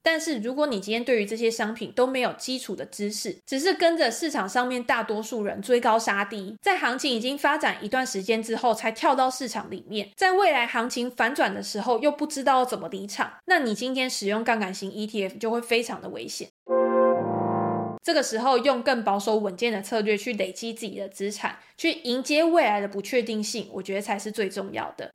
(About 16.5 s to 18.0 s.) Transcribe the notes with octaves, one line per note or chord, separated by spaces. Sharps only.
A#3 F4 G4 C5
A2 D#3 E3 G3 C4 F4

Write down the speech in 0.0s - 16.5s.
但是如果你今天对于这些商品都没有基础的知识，只是跟着市场上面大多数人追高杀低，在行情已经发展一段时间之后才跳到市场里面，在未来行情。反转的时候又不知道怎么离场，那你今天使用杠杆型 ETF 就会非常的危险。